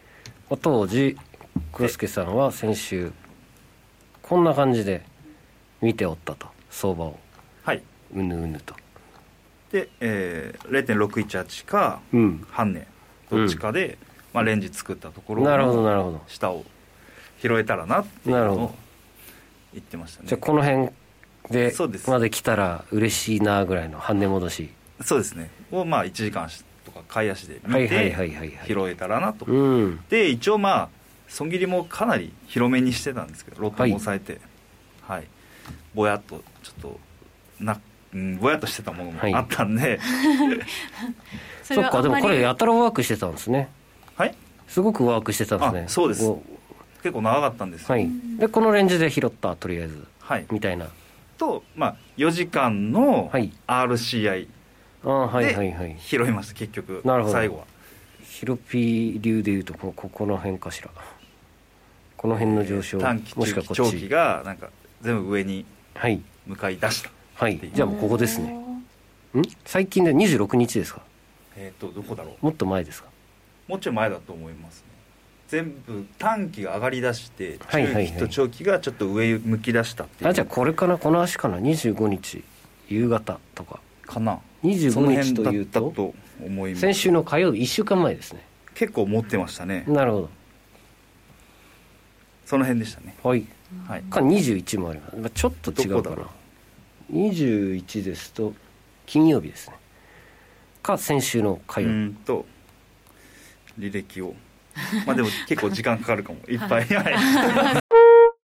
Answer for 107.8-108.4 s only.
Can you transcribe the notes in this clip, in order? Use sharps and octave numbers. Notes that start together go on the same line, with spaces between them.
A#4